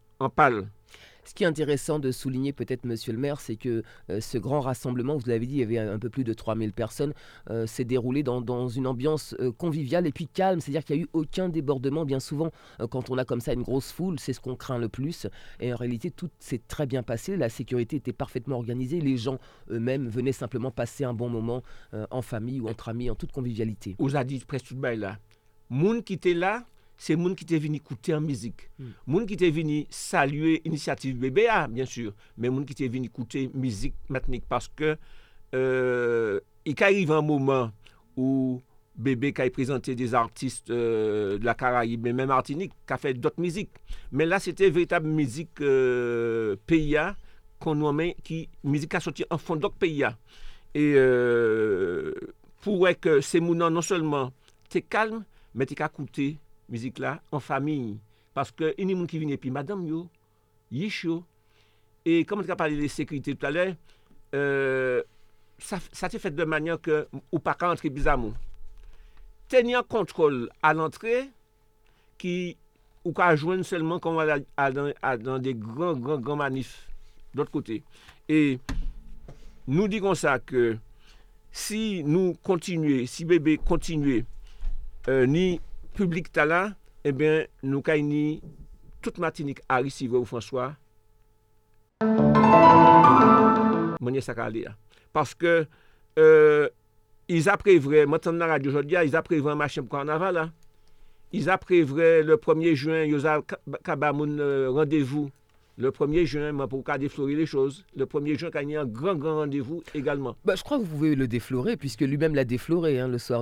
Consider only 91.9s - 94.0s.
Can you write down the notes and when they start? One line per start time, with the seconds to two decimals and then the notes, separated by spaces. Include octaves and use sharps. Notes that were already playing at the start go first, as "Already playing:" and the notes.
92.01 A3
92.18 D2
92.35 A3 C6
92.43 A5
92.53 E3 E5
92.63 B5
92.69 E3 A5
92.81 A5
92.87 E3
92.93 C6
93.04 B2 D6
93.16 E6
93.21 A3
93.26 E6
93.38 A3
93.56 A3
93.73 E3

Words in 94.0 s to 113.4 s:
Parce que, euh, ils appréveraient, maintenant la radio aujourd'hui, ils appréveraient un machin pour carnaval. Là. Ils appréveraient le 1er juin, ils ont un rendez-vous. Le 1er juin, pour déflorer les choses. Le 1er juin, il y un grand, grand rendez-vous également. Bah, je crois que vous pouvez le déflorer, puisque lui-même l'a défloré hein, le soir